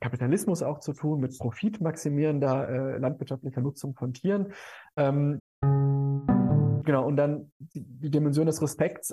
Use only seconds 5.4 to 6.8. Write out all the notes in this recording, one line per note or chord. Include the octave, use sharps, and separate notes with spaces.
C#3
B2 G3 B3
A2 D3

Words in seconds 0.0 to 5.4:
Kapitalismus auch zu tun, mit profitmaximierender äh, landwirtschaftlicher Nutzung von Tieren. Ähm,